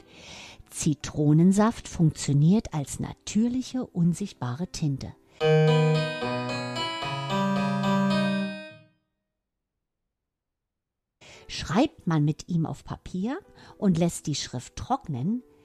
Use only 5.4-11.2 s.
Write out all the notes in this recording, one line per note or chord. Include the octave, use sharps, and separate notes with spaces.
D#3
B3
D#4
B2
C#4
E4
C#3
G3
C#3
G3
D#4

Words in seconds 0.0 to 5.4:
Zitronensaft funktioniert als natürliche, unsichtbare Tinte.